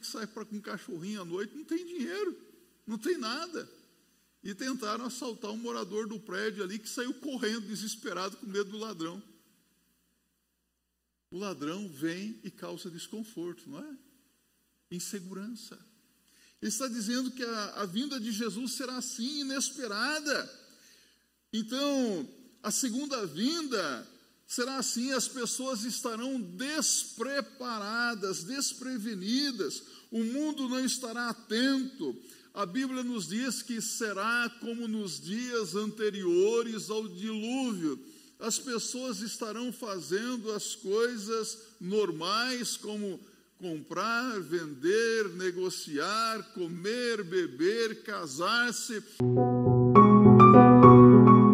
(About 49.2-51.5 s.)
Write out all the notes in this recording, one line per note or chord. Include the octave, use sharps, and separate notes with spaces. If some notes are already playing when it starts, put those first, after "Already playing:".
Already playing: B2
B3
B2
G#3 C#6
B2
D6
B3
B2 C#6
G#3
C#6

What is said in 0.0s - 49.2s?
que sai para com um cachorrinho à noite, não tem dinheiro, não tem nada. E tentaram assaltar um morador do prédio ali que saiu correndo, desesperado, com medo do ladrão. O ladrão vem e causa desconforto, não é? Insegurança. Ele está dizendo que a, a vinda de Jesus será assim, inesperada. Então, a segunda vinda será assim: as pessoas estarão despreparadas, desprevenidas, o mundo não estará atento. A Bíblia nos diz que será como nos dias anteriores ao dilúvio as pessoas estarão fazendo as coisas normais, como comprar, vender, negociar, comer, beber, casar-se,